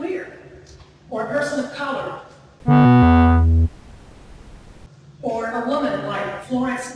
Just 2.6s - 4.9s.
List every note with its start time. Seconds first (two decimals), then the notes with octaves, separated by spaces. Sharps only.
2.68 D3 B3
2.85 B2
3.02 E2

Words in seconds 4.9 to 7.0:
or a woman like Florence